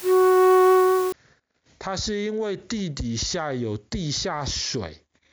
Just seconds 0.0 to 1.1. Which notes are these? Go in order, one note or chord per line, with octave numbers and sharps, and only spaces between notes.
F#4